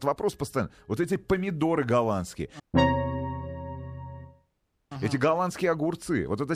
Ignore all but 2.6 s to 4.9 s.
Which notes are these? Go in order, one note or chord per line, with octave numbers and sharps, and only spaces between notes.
E2 C3 C#5 A#5